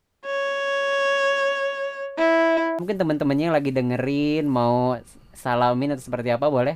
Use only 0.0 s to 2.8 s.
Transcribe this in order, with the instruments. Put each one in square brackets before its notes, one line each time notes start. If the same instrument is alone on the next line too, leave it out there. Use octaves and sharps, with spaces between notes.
[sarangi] C#5
E4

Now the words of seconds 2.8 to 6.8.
Mungkin teman-temannya yang lagi dengerin mau salamin atau seperti apa boleh